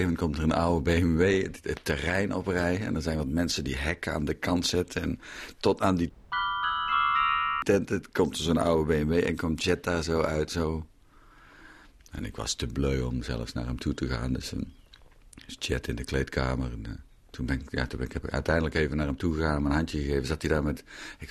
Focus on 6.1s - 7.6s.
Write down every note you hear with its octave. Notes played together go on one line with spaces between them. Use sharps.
B5 D6 F6 F#6 B6 G7
D#6 E6 F#6 G#6 F#7
C#6 D6 E6 F6 C7 E7
D#6 E6 A#6 D7 F7
C#6 D#7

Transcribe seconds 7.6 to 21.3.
tenten komt er zo'n oude BMW en komt chat daar zo uit. Zo. En ik was te bleu om zelfs naar hem toe te gaan. Dus een chat in de kleedkamer. En, uh, toen ben ik, ja, toen ben ik uiteindelijk even naar hem toe gegaan, mijn handje gegeven. Zat hij daar met. Ik